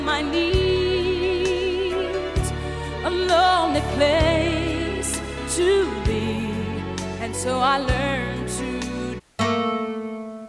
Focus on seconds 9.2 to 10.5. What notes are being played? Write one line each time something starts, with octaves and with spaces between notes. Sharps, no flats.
A3 A#3